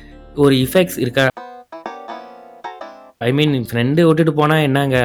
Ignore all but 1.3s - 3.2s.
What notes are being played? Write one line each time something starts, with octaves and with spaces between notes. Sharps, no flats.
B3 C5
E3 E4
B3 D4 G4 A#4 C#5
F3 A#3 B3 C#4 E4
F#4 A4 C5 G#5 A#5
G#3 C4 D4 E4